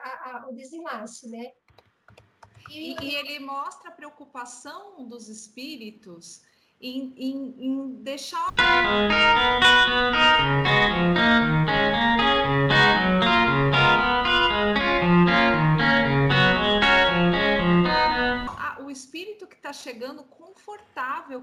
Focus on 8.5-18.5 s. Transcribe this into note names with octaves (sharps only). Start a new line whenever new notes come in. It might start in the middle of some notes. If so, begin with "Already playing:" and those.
B3 F4 B4
G#3
D#4 A#4
B3
F#4 B4
B3
D#4 A#4
C#3
G#3 B3 F#4
F3
A#3 D#4
D#3
G#3 C#4
A#3
C#4 G#4
C#3
G#3 B3 D#4 F#4
F#3
A#3 F4
C#3
G#3 B3 F4 A#4
B3
F4 B4
G#3
C#4 F4
F3
A#3 C#4 F4
D#3
A#3 C#4
C#3
F#3 B3 F#4
G#3
C#4 F#4 A#4 C#5
F3
G#3 C#4
F3
B3 D#4
B3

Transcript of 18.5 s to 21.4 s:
a, o espírito que está chegando confortável